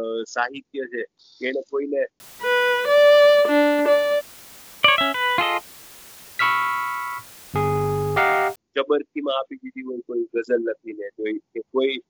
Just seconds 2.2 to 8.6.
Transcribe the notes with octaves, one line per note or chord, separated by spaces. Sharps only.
B4
D5
D4
D5
C#5 D5
C#4 E5
B4
F4 G#4 A4 D#5
B5 C#6 E6 F6 B6
G1 G#4
G4 D#5 F5 F#5 A#5